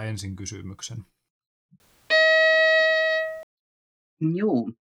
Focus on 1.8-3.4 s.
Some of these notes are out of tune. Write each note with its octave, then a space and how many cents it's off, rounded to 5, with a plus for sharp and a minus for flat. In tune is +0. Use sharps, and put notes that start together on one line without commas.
D#5 +45